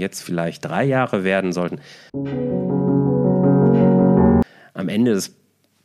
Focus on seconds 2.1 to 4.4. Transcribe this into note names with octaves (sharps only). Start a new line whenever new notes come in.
C#3
B3
F#3
C#3
C#3
B3
F#3
C#3
A#3
F#3
C#3
D#2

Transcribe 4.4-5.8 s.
am Ende des